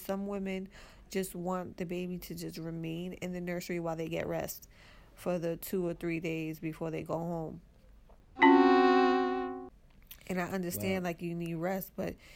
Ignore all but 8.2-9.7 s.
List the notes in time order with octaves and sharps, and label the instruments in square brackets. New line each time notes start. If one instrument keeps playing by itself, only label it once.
[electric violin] C4 F#4 [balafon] C#4 F4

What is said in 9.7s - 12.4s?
And I understand, well, like, you need rest, but